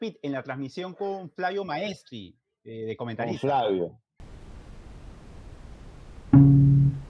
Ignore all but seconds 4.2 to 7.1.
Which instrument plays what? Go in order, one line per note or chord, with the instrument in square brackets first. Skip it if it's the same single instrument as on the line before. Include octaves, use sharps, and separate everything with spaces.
[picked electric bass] A#1 C#3 C#4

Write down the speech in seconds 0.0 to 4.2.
Pitt, en la transmisión con Flavio Maestri, eh, de Con comentarista. Flavio.